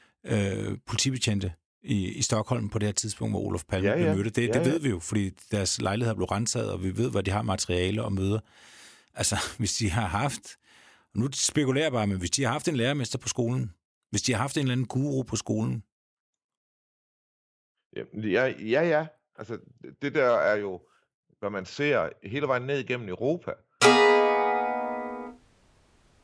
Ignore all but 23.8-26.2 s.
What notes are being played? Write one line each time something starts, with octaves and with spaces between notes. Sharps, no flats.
A#3 B3 D#4 G#4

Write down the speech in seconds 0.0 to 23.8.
øh, politibetjente i, i Stockholm på det her tidspunkt, hvor Olof Palme Ja, blev ja. mødt. Det, Ja, det ved ja. vi jo, fordi deres lejligheder blev renset, og vi ved, hvad de har materiale og møder. Altså, hvis de har haft, nu spekulerer jeg bare, men hvis de har haft en lærermester på skolen, hvis de har haft en eller anden guru på skolen, Ja, ja, ja. Altså, det- det der er jo, hvad man ser hele vejen ned igennem Europa,